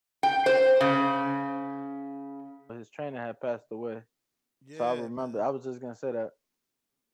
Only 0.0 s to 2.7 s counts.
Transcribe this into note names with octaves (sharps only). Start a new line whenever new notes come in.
G5
C5
C#3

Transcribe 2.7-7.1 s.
His trainer had passed away. Yeah, so I remember. I was just gonna say that.